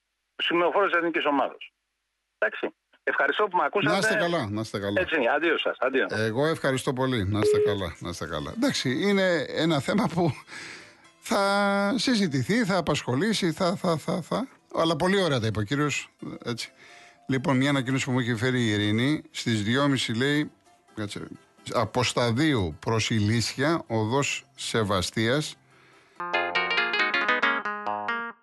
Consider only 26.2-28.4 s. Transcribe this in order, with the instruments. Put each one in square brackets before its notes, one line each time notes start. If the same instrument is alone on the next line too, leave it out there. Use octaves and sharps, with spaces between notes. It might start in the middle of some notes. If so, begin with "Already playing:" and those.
Already playing: [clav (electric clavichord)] F3
F2 F4 G#4
F3 F#4 A#4
A#4
A#3 F4 G#4
G#4
G#3 D#4 F#4
C#4 F4
G#3
B3 D#4
G#3 A#3 C#4
G#3
G#2
A#3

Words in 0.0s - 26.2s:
σημειοφόρος της εθνικής ομάδας. Εντάξει. Ευχαριστώ που με ακούσατε. Να είστε καλά, να είστε καλά. Έτσι, αντίο σας. Αντίο. Εγώ ευχαριστώ πολύ. Να είστε καλά, να είστε καλά. Εντάξει, είναι ένα θέμα που θα συζητηθεί, θα απασχολήσει, θα, θα, θα, θα. Αλλά πολύ ωραία τα είπε ο κύριος. Έτσι. Λοιπόν, μια ανακοίνωση που μου έχει φέρει η Ειρήνη στις 2.30 λέει. Κάτσε, από σταδίου προς Ηλίσια, οδός Σεβαστίας.